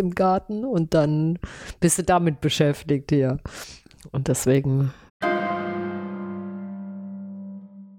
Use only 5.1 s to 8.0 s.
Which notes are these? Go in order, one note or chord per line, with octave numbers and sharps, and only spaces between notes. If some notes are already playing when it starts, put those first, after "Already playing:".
G3 G#3 F4 B4 C5 F5 G6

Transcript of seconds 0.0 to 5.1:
im Garten und dann bist du damit beschäftigt hier. Und deswegen